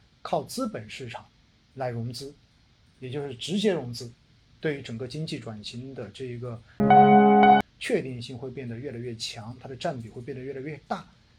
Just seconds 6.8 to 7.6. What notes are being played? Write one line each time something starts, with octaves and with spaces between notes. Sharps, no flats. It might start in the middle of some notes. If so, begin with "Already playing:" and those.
Already playing: C#3 G#3
F#5
F#5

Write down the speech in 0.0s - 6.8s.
靠资本市场来融资，也就是直接融资。对于整个经济转型的这一个